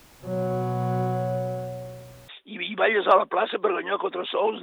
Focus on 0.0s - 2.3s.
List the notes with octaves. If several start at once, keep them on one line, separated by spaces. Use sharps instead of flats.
B2 F#3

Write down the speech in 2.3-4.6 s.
i, i balles a la plaça per guanyar quatre sols